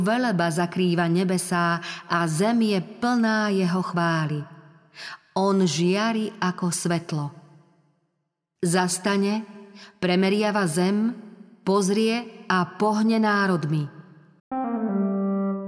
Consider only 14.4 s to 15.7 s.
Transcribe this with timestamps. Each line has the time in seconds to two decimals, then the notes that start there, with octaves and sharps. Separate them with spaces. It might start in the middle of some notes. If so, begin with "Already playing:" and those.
14.51 C4
14.64 A#3
14.76 A3
14.89 G3